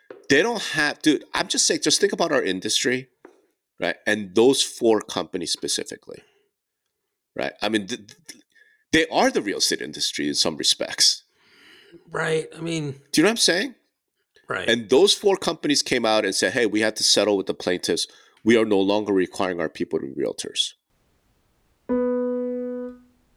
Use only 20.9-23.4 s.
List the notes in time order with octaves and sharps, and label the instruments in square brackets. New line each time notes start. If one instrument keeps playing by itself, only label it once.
[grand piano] B3